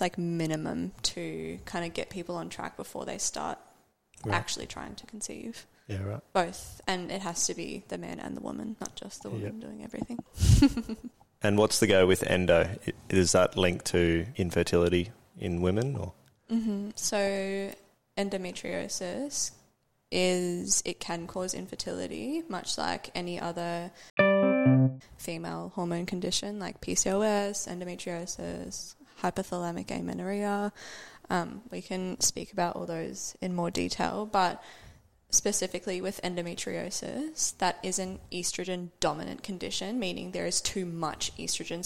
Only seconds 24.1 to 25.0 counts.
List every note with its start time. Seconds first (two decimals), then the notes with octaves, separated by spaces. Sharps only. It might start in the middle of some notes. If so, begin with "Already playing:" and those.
24.19 G3 D5
24.43 C4
24.66 C3